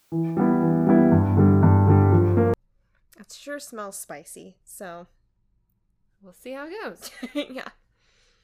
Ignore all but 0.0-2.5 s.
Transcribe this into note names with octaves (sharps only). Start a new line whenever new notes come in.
E3
G3 B3 E4
E3
G3 B3 E4
G2
D3 G3
G2
D3 G3
F3
A#3